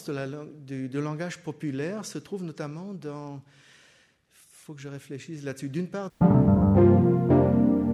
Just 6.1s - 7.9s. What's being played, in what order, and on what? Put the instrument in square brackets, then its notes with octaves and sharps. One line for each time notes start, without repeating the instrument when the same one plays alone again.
[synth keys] D2 D3 G3 [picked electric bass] F3
[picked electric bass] A#2
C3
G2
F2
G2
[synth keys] C3 F3 A#3 F4
F2 C3 G3 A#3 D4